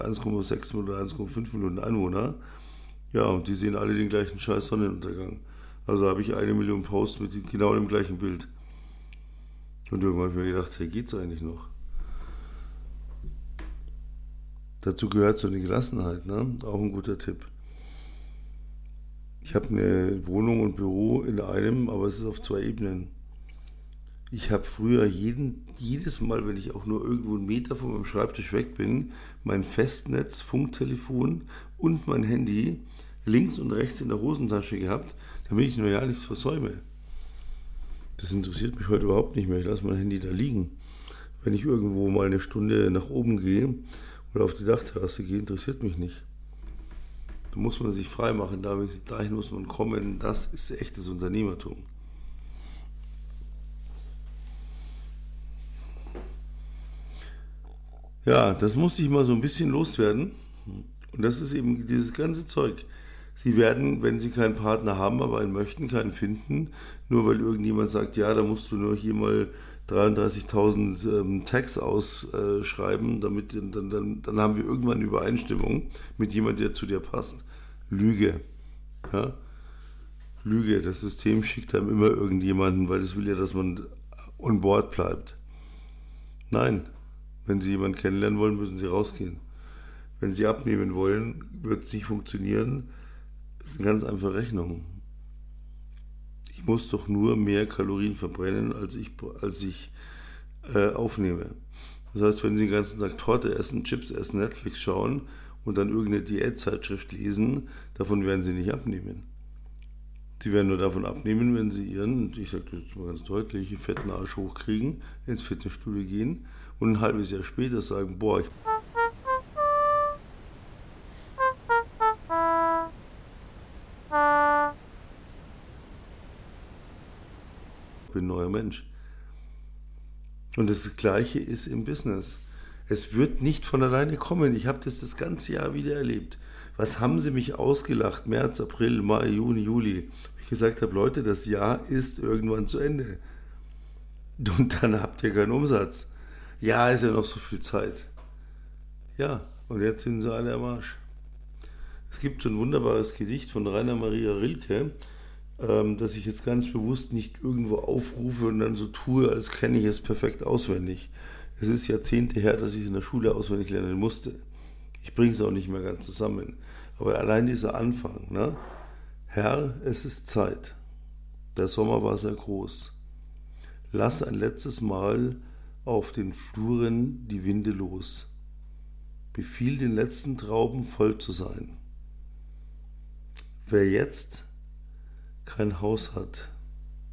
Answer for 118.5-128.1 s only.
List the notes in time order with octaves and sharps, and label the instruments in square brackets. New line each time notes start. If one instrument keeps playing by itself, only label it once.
[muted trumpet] A4
A#4
C5
D5
C5
A#4
A4
E4
D4